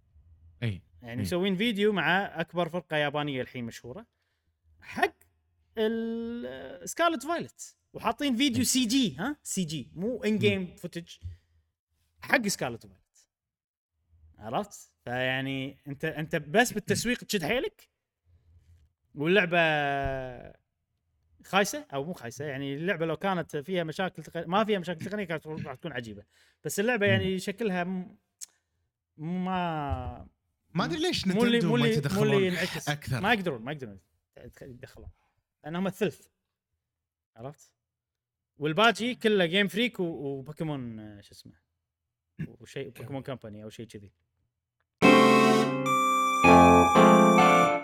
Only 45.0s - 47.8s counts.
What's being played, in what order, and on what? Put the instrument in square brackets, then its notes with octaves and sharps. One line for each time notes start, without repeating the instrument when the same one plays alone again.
[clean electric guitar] C#3 C5 [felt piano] G3 C4 D4 [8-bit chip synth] A3 F#4
[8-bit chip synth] D6
[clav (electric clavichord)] F2 A3 [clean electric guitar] G#5
[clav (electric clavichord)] F3 A3 C4 [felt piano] G#3 G#4
[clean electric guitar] D4 F4 A4 [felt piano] F#5